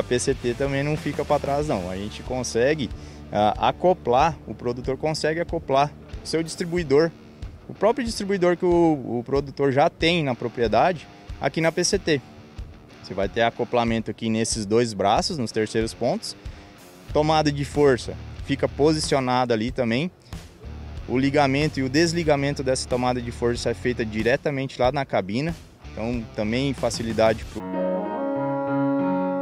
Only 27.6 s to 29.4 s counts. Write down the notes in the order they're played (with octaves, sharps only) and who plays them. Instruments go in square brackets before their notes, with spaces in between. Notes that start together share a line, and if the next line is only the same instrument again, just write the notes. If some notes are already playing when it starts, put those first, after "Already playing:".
Already playing: [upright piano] F#2
[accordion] F#3 [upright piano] D#4
[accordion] G#3
[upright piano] D#4
[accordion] A#3
C#4
[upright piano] C#3
C#3
F#3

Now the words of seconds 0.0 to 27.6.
PCT também não fica para trás não. A gente consegue uh, acoplar, o produtor consegue acoplar o seu distribuidor, o próprio distribuidor que o, o produtor já tem na propriedade, aqui na PCT. Você vai ter acoplamento aqui nesses dois braços, nos terceiros pontos. Tomada de força fica posicionada ali também. O ligamento e o desligamento dessa tomada de força é feita diretamente lá na cabina. Então também facilidade para